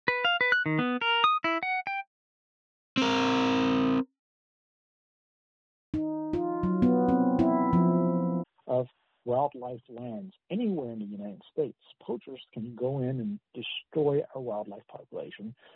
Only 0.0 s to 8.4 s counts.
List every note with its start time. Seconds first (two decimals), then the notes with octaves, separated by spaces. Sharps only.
0.08 B4
0.25 F5
0.41 B4
0.52 F#6
0.66 D#3
0.79 B3
1.01 A#4
1.24 D#6
1.44 E4
1.63 F#5
1.87 G5
2.97 C4 A#4
5.94 D#4
6.33 F4
6.63 F#3
6.82 B3
7.09 C4
7.39 E4
7.73 F3